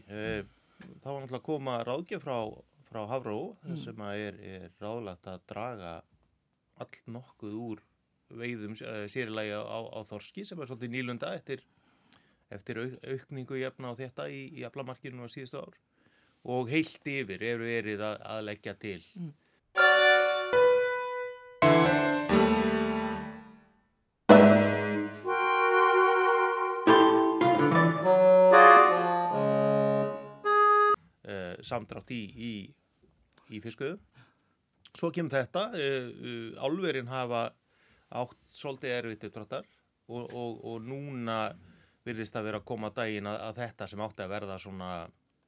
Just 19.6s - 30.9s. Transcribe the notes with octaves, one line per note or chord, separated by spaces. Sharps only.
F#4 D5 F6
B4
D3 E3 E5 C6 C#7
D4 C5
D#2 G3 A3
G#2 B4 D5 E5
F#4 A#4 G5 C6
E4 G4 A4 C6
C2 F4
G2 D3
E3 D5
F#3
F4 F#4 G#4 D5
F3
C#3 G#3
G#4